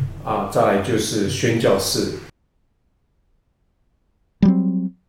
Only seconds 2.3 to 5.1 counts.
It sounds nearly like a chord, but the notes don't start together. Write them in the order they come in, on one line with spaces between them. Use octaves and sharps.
G3 F#3 C4